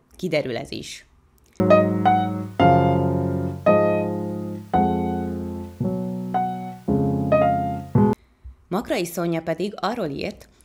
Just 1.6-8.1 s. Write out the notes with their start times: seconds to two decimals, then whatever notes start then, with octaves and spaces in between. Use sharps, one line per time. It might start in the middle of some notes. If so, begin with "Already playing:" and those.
Already playing: G#2 F#3
1.70 D#5
2.05 F#5
2.59 F#2 C#3 F3 F5
3.66 G#2 F3 G#3 D#5
4.73 F2 F3 G#3 F#5
5.80 B2 F#3
6.34 F#5
6.88 F2 C#3 G#3
7.32 D#5
7.41 F5
7.95 B2 G#3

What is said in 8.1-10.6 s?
Makrai Szonya pedig arról írt,